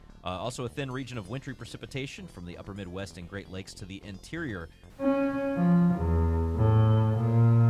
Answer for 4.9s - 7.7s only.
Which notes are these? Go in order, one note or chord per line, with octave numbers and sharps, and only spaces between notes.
C#4
F3
E2
A2
A#2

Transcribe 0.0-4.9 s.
Uh, also, a thin region of wintry precipitation from the upper Midwest and Great Lakes to the interior